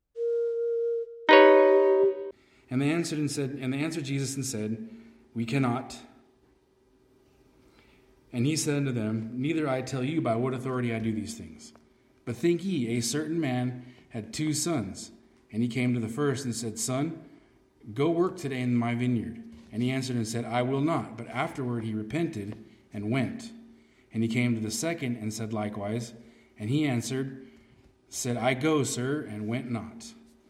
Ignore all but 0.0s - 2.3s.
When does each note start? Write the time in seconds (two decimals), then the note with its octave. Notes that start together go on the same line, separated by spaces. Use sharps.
0.16 A#4
1.29 D#4 G4 B4 C#5